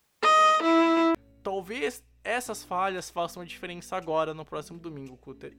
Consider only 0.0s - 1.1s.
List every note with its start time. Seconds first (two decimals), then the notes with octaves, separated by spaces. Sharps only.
0.23 D#5
0.63 E4